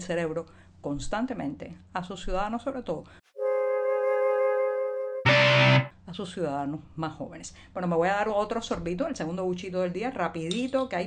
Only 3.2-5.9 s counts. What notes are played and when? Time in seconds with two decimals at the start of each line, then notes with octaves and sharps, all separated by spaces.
3.36 G#4 C5 C#5
5.26 C3 D5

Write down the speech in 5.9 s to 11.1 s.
a sus ciudadanos más jóvenes. Bueno, me voy a dar otro sorbito, el segundo buchito del día, rapidito, que hay